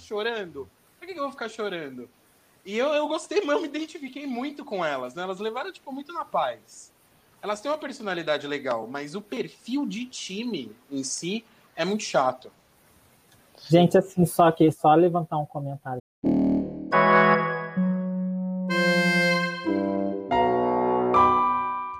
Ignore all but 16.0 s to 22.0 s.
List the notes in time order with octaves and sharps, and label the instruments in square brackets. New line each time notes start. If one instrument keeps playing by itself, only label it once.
[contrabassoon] D#1
[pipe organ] E3 G#3 F#4 B4 C#5 G#6
[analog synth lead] F#3
[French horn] F3 [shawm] C5
[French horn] G2 [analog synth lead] E4
[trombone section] B1 B2 [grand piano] F5 A#5
[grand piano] G5 B5 D6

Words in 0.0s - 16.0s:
chorando. Por que, que eu vou ficar chorando? E eu, eu gostei, mas eu me identifiquei muito com elas, né? Elas levaram, tipo, muito na paz. Elas têm uma personalidade legal, mas o perfil de time em si é muito chato. Gente, assim, só que só levantar um comentário